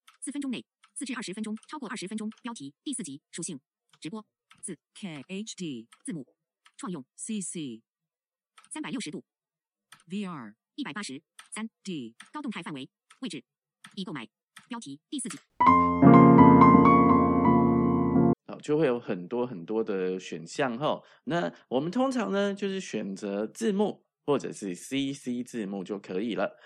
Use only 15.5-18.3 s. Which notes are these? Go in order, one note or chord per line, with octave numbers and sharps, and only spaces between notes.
B5
F2 C6
C#3 F3 A#3
C6
F2 B5
C6
C#3 F3 A#3
C#6
F2 C6
C#3 F3 A#3 B5
F2
C#3 F3 A#3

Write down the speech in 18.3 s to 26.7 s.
好，就会有很多很多的选项哈。那我们通常呢，就是选择字幕或者是 CC 字幕就可以了。